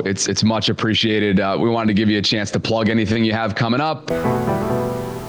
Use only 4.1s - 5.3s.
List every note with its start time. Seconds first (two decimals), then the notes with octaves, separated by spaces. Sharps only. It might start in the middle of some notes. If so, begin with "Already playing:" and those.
Already playing: E2 B3
4.24 B2 A3
4.47 E2 G3
4.62 A3
4.70 B2